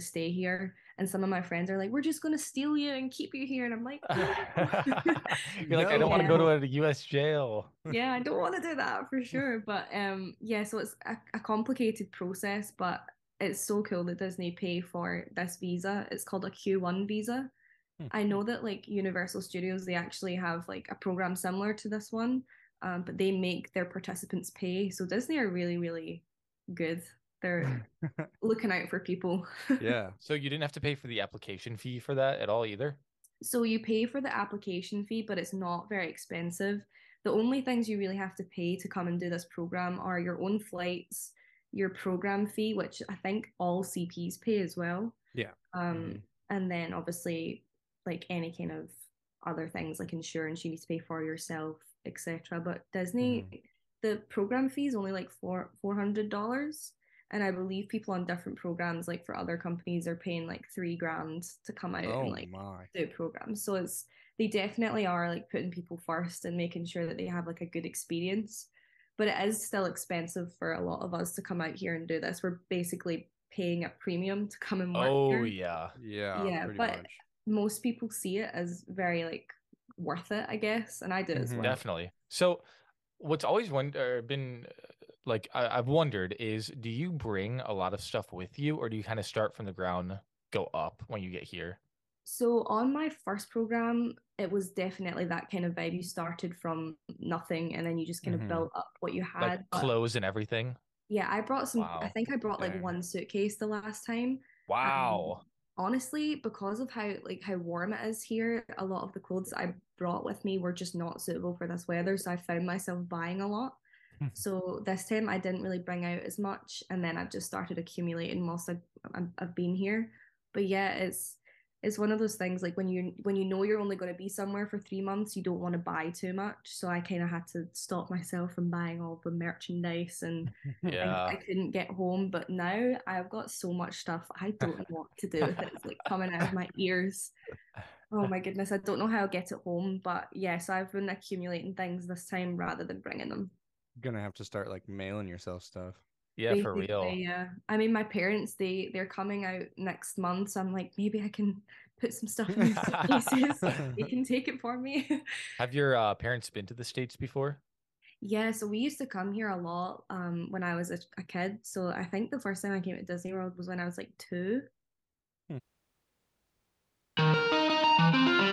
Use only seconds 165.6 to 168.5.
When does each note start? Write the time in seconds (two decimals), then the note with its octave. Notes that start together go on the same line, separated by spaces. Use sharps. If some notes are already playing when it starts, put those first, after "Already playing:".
167.19 D#3
167.34 A#4
167.52 D#4
167.70 D#4
167.84 A#5
167.99 E3
168.14 C4
168.26 F4
168.39 G3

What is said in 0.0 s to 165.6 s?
stay here, and some of my friends are like, "We're just gonna steal you and keep you here," and I'm like, You're like, I don't want to go to a U.S. jail. yeah, I don't want to do that for sure. But um, yeah, so it's a, a complicated process, but it's so cool that Disney pay for this visa. It's called a Q1 visa. Hmm. I know that like Universal Studios, they actually have like a program similar to this one, um, but they make their participants pay. So Disney are really, really good. They're looking out for people. Yeah. So you didn't have to pay for the application fee for that at all either? So you pay for the application fee, but it's not very expensive. The only things you really have to pay to come and do this program are your own flights, your program fee, which I think all CPs pay as well. Yeah. Um, Mhm. and then obviously like any kind of other things like insurance you need to pay for yourself, etc. But Disney, the program fee is only like four four hundred dollars. And I believe people on different programs, like for other companies, are paying like three grand to come out Oh and like my. do programs. So it's they definitely are like putting people first and making sure that they have like a good experience. But it is still expensive for a lot of us to come out here and do this. We're basically paying a premium to come and work Oh here. yeah. Yeah. Yeah, but- much. Most people see it as very like worth it, I guess, and I do as Mhm. well. Definitely. So, what's always wonder been uh, like I, I've wondered is, do you bring a lot of stuff with you, or do you kind of start from the ground, go up when you get here? So on my first program, it was definitely that kind of vibe. You started from nothing and then you just kind Mhm. of built up what you had. Like clothes and everything. yeah, I brought some, Wow. I think I brought like Dang. one suitcase the last time. Wow. Honestly because of how like how warm it is here a lot of the clothes i brought with me were just not suitable for this weather so i found myself buying a lot. Hmm. So this time i didn't really bring out as much and then i've just started accumulating whilst i've, I've, I've been here. But yeah it's it's one of those things like when you when you know you're only going to be somewhere for three months you don't want to buy too much so i kind of had to stop myself from buying all the merchandise and I, Yeah. I couldn't get home, but now I've got so much stuff. I don't know what to do with it. It's like coming out of my ears. Oh my goodness, I don't know how I'll get it home. But yes, I've been accumulating things this time rather than bringing them. Gonna have to start like mailing yourself stuff. Yeah, for real. Yeah. I mean, my parents they they're coming out next month, so I'm like, maybe I can put some stuff in these suitcases. they can take it for me. Have your uh, parents been to the States before? Yeah, so we used to come here a lot um when I was a, a kid. So I think the first time I came to Disney World was when I was like two. Hmm.